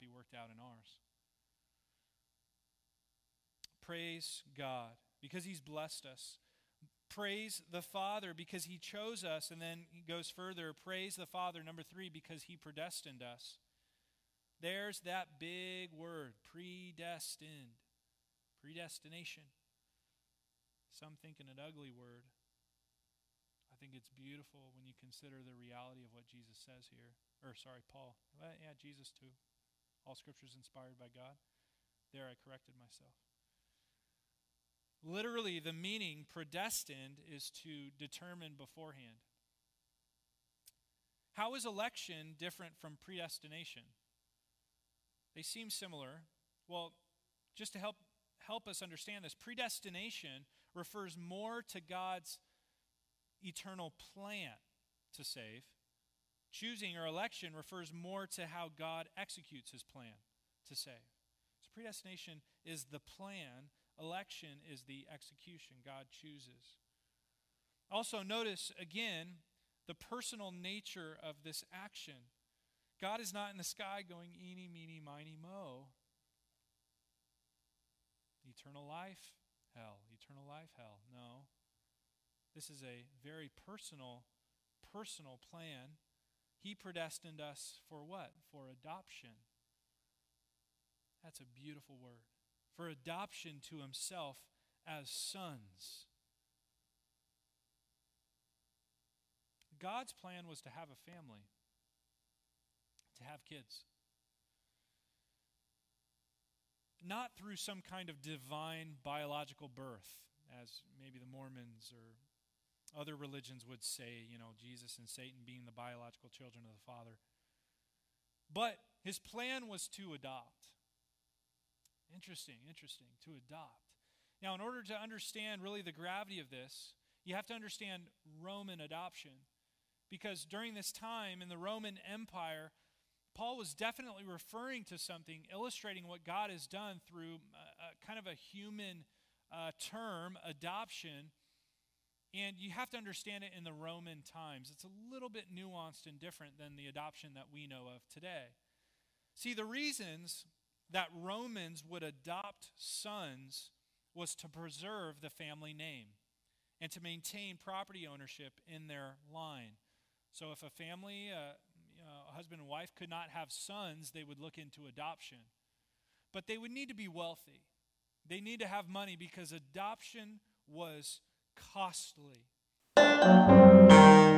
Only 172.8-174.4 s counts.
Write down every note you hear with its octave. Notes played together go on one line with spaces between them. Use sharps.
D4
F#3 A#3 G5
F#2 G3 C4
D#3 G7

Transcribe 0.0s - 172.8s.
be worked out in ours. Praise God because He's blessed us. Praise the Father because He chose us. And then He goes further praise the Father, number three, because He predestined us. There's that big word, predestined, predestination. Some think an ugly word. I think it's beautiful when you consider the reality of what Jesus says here. Or, sorry, Paul. Well, yeah, Jesus too. All scripture is inspired by God. There I corrected myself. Literally, the meaning predestined is to determine beforehand. How is election different from predestination? They seem similar. Well, just to help help us understand this, predestination refers more to God's eternal plan to save. Choosing or election refers more to how God executes his plan to save. So predestination is the plan, election is the execution God chooses. Also, notice again the personal nature of this action. God is not in the sky going eeny, meeny, miny, mo. Eternal life, hell. Eternal life, hell. No. This is a very personal, personal plan. He predestined us for what? For adoption. That's a beautiful word. For adoption to himself as sons. God's plan was to have a family, to have kids. not through some kind of divine biological birth, as maybe the Mormons or other religions would say, you know, Jesus and Satan being the biological children of the Father. But his plan was to adopt. Interesting, interesting, to adopt. Now, in order to understand really the gravity of this, you have to understand Roman adoption. Because during this time in the Roman Empire, Paul was definitely referring to something, illustrating what God has done through a, a kind of a human uh, term, adoption. And you have to understand it in the Roman times. It's a little bit nuanced and different than the adoption that we know of today. See, the reasons that Romans would adopt sons was to preserve the family name and to maintain property ownership in their line. So if a family, uh, uh, husband and wife could not have sons, they would look into adoption. But they would need to be wealthy. They need to have money because adoption was costly.